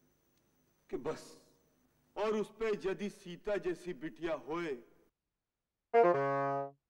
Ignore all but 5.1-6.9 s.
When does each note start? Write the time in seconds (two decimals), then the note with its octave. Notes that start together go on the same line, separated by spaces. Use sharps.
5.93 A#3
6.03 F3
6.13 C#3